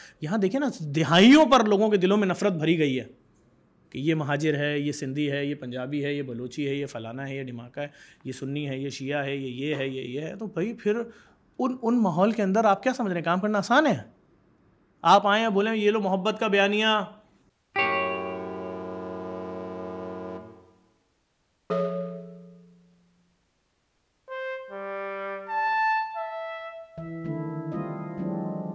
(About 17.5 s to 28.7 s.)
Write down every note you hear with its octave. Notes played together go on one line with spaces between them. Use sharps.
F#2 A2 G4 C#5
F3 G#4 A4 C#5 E5
C5
G3
A5
E5
E3 E5
D3 D#3 A3 E4
G3 A3 C4 F4 D#5
E3 F#3 G#3 C4 D4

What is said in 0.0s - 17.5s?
یہاں دیکھیں نا، دہائیوں پر لوگوں کے دلوں میں نفرت بھری گئی ہے کہ یہ مہاجر ہے، یہ سندھی ہے، یہ پنجابی ہے، یہ بلوچی ہے، یہ فلانا ہے، یہ ڈھماکہ ہے، یہ سنی ہے، یہ شیعہ ہے، یہ یہ ہے، یہ یہ ہے۔ تو بھائی، پھر ان ان ماحول کے اندر آپ کیا سمجھ رہے ہیں؟ کام کرنا آسان ہے؟ آپ آئیں بولیں یہ لو محبت کا بیانیہ۔